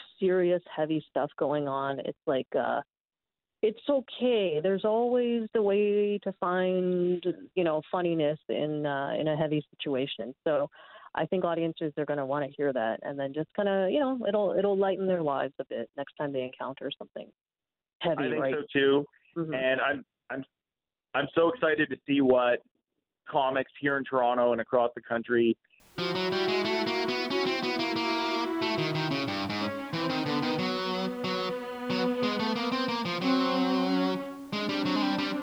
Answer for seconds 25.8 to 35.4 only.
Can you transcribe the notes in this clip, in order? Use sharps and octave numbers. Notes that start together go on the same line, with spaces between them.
F3 E4 F#4
F#3
G3
G#3
A3
A#3
B3
C#4 E4 F#4
C4
B3 E4 F#4
A#3
A#3
A3
D#3
D#3
C#3
G2
G#2
C#4
E3 C4
D#3
D3 B3
D#3
F#3 B3
F#3
F#3
G#3
A3
A#3
C4
A#3
F3
F#3 C4
C#4
G#3 C4 D4
G3
F#3
G#3
G3
G3